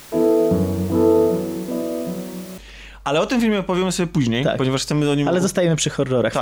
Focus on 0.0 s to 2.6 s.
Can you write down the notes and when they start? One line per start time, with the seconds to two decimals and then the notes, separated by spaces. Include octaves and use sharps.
0.12 E3 B3 E4 A4
0.51 F#2
0.90 E3 B3 E4 A4
1.29 F#3
1.68 B3 E4 D5
2.07 F#3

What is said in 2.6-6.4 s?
Ale o tym filmie opowiemy sobie później, Tak. ponieważ chcemy o nim... Ale zostajemy przy horrorach Tak.